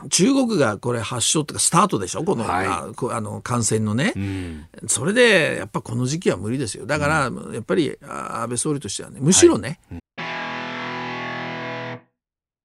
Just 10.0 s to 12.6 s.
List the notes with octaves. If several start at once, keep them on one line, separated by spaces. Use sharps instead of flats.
B2 E3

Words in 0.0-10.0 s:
中国がこれ発祥とかスタートでしょ？この、はい、ああの感染のね、うん、それで、やっぱこの時期は無理ですよ。だから、やっぱり安倍総理としてはね、むしろね、はい。